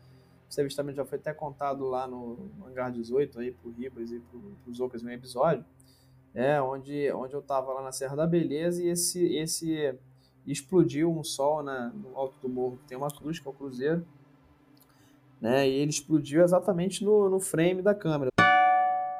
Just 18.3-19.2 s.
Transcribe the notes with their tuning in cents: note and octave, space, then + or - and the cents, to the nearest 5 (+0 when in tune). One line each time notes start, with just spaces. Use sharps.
D5 -20 F#5 +0